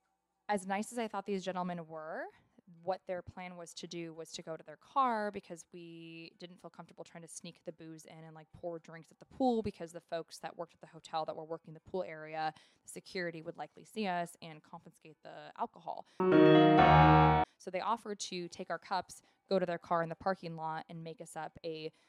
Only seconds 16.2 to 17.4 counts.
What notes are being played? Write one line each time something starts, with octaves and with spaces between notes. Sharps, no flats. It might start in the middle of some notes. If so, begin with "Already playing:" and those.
Already playing: F#3
D#3 D#5
D#5
F5
D#2 F#5
G#5
F#5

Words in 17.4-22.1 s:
So they offered to take our cups, go to their car in the parking lot, and make us up a